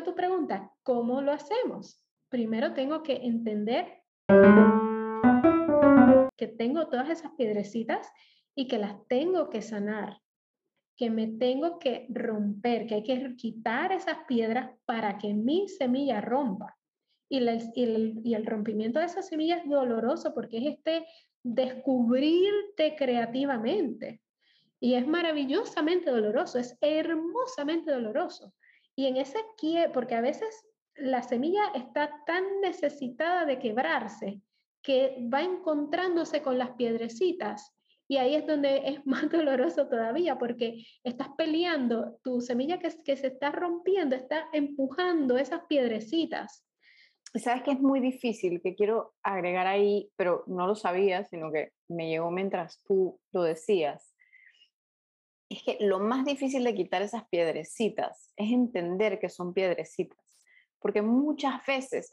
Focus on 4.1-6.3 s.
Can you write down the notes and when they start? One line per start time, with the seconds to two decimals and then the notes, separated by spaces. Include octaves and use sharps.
4.29 G3
4.43 G#3
4.57 A3
5.24 B3
5.44 E4
5.68 D4
5.82 C#4
5.97 B3
6.07 C4